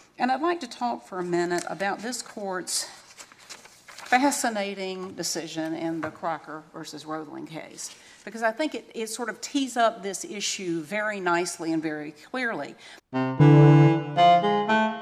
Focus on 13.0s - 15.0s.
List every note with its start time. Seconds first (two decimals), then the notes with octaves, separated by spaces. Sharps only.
13.14 C3
13.40 D3 E3
14.17 F3
14.43 G#3
14.69 A3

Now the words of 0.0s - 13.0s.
And I'd like to talk for a minute about this court's fascinating decision in the Crocker versus Roethling case, because I think it, it sort of tees up this issue very nicely and very clearly.